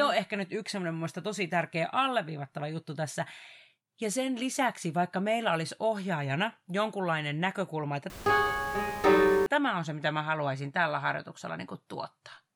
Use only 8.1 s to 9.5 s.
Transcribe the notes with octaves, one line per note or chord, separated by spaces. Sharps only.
G#4 C#5 F#5
C#5
G#3
F#3 G3 D#4 A4